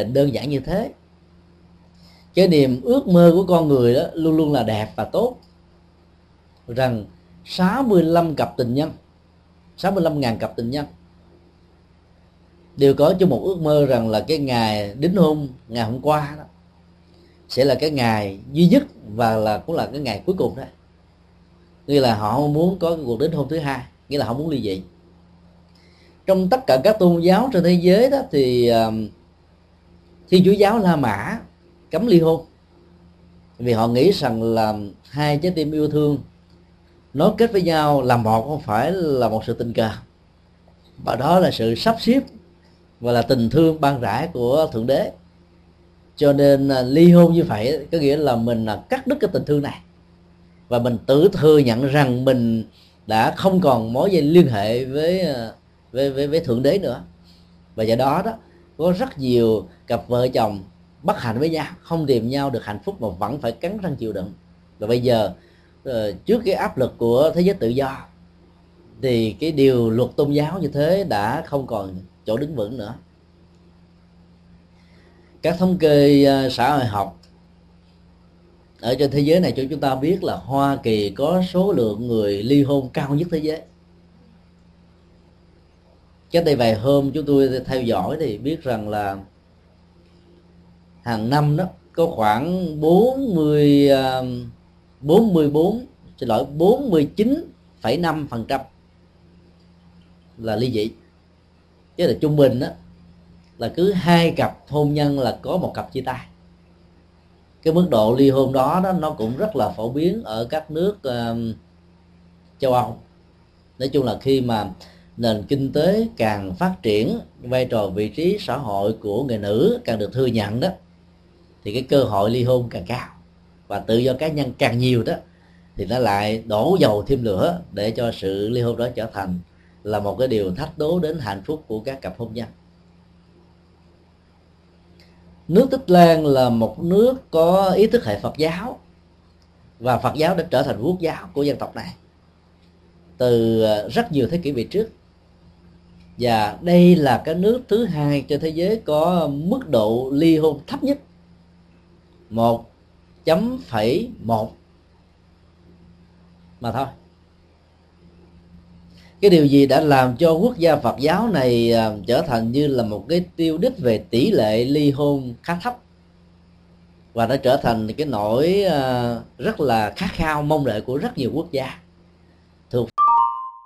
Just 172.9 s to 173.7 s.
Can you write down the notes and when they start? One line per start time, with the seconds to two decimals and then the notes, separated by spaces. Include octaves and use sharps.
172.98 D6
173.08 A#5
173.18 C6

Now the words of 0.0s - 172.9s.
đơn giản như thế. Cái niềm ước mơ của con người đó luôn luôn là đẹp và tốt. Rằng 65 cặp tình nhân 65 ngàn cặp tình nhân đều có chung một ước mơ rằng là cái ngày đính hôn ngày hôm qua đó sẽ là cái ngày duy nhất và là cũng là cái ngày cuối cùng đó nghĩa là họ muốn có cái cuộc đến hôn thứ hai, nghĩa là họ muốn ly dị. Trong tất cả các tôn giáo trên thế giới đó thì thiên chúa giáo la mã cấm ly hôn. Vì họ nghĩ rằng là hai trái tim yêu thương nối kết với nhau làm một, không phải là một sự tình cờ. Và đó là sự sắp xếp và là tình thương ban rãi của thượng đế. Cho nên à, ly hôn như vậy có nghĩa là mình là cắt đứt cái tình thương này và mình tự thừa nhận rằng mình đã không còn mối dây liên hệ với ờ, với với, với thượng đế nữa. Và do đó đó có rất nhiều cặp vợ chồng bất hạnh với nhau không tìm nhau được hạnh phúc mà vẫn phải cắn răng chịu đựng. Và bây giờ ờ, trước cái áp lực của thế giới tự do thì cái điều luật tôn giáo như thế đã không còn chỗ đứng vững nữa. Các thống kê ờ, xã hội học ở trên thế giới này cho chúng ta biết là Hoa Kỳ có số lượng người ly hôn cao nhất thế giới. Cách đây vài hôm chúng tôi theo dõi thì biết rằng là hàng năm đó có khoảng 40 44 à, xin lỗi 49,5 phần trăm là ly dị. Chứ là trung bình đó là cứ hai cặp hôn nhân là có một cặp chia tay cái mức độ ly hôn đó đó nó cũng rất là phổ biến ở các nước uh, châu Âu. Nói chung là khi mà nền kinh tế càng phát triển vai trò vị trí xã hội của người nữ càng được thừa nhận đó thì cái cơ hội ly hôn càng cao. Và tự do cá nhân càng nhiều đó thì nó lại đổ dầu thêm lửa để cho sự ly hôn đó trở thành là một cái điều thách đố đến hạnh phúc của các cặp hôn nhân nước tích lan là một nước có ý thức hệ phật giáo và phật giáo đã trở thành quốc giáo của dân tộc này từ à, rất nhiều thế kỷ về trước. Và đây là cái nước thứ hai trên thế giới có mức độ ly hôn thấp nhất, một chấm phẩy một. Mà thôi cái điều gì đã làm cho quốc gia Phật giáo này à, trở thành như là một cái tiêu đích về tỷ lệ ly hôn khá thấp? Và nó trở thành cái nỗi à, rất là khát khao mong đợi của rất nhiều quốc gia. Thuộc